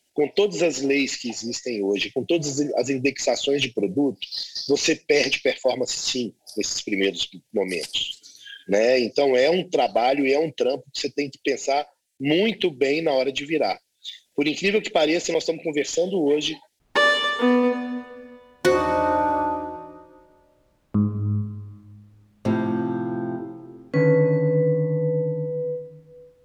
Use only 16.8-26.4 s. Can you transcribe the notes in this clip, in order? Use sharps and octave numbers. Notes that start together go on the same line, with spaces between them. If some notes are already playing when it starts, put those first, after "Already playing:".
D5
B3
E2 D4 D#4 F#4 C5
G#2
A2 C3 F3
D3 D#3 C#4 B4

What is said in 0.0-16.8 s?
com todas as leis que existem hoje, com todas as indexações de produto, você perde performance sim nesses primeiros momentos. Né? Então é um trabalho e é um trampo que você tem que pensar muito bem na hora de virar. Por incrível que pareça, nós estamos conversando hoje.